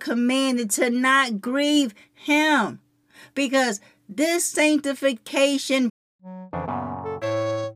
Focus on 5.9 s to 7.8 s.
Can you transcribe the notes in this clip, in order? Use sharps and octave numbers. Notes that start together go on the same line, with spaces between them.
F#3
F2 C#3 E3 D4
F#2 A#2 C#3 B3
A4
A2 E4 C5 C#5 A5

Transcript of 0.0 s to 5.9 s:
commanded to not grieve Him because this sanctification